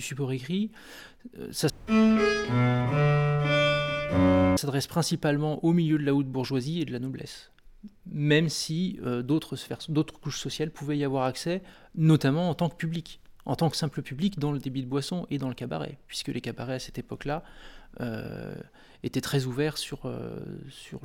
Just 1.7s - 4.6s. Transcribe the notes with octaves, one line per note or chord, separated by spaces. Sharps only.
A3
G#4
B2
D3
D4
F#2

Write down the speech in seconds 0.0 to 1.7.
support écrit, ça